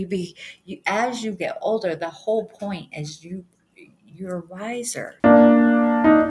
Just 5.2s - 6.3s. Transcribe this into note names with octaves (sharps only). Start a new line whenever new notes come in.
A#3 D4
D#4